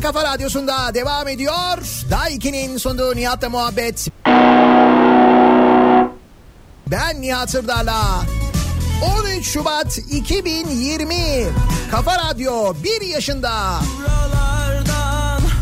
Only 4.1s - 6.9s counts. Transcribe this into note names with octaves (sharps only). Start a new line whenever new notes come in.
B2 D#3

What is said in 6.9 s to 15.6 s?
Ben Nihat Sırdar'la. 13 Şubat 2020 Kafa Radyo 1 yaşında.